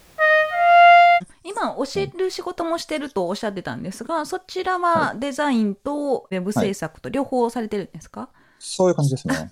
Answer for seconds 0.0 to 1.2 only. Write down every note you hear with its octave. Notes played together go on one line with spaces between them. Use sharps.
D#5
F5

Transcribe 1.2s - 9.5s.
今、教える仕事もしてるとおっしゃってたんですが、そちらはデザインとウェブ制作と両方されてるんですか、はい、そういう感じですね。